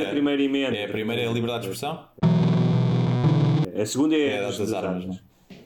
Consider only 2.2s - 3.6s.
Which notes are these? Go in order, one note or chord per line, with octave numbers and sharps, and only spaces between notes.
B2 E3 F#3
B2
B2
B2
B2
B2
B2 D3 E3
B2